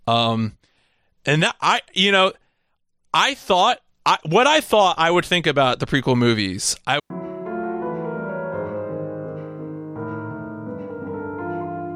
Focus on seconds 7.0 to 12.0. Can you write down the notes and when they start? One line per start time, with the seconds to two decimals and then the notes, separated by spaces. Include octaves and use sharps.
7.10 F#3 E4
7.45 A3 F4
7.63 F#4
7.81 E3 B4
8.05 A#4
8.17 G3
8.29 C#5
8.52 G#2 C5
8.89 D#3
9.24 D#3
9.59 D#3
9.96 A2 A#4
10.31 A2
10.66 G2 B4
10.90 A#4
11.01 G2
11.07 A#4
11.14 A4
11.37 E3 F4
11.61 F4